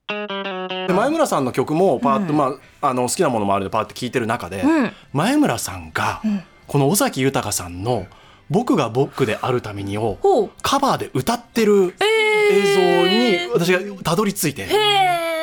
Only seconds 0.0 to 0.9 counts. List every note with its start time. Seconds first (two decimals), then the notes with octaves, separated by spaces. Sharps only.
0.10 G#3
0.30 G3
0.45 G3
0.51 F#3
0.70 F#3